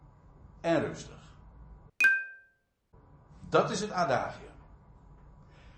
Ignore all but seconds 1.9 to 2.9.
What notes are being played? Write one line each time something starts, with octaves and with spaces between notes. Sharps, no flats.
G6 D#7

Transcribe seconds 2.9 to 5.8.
Dat is het adagium.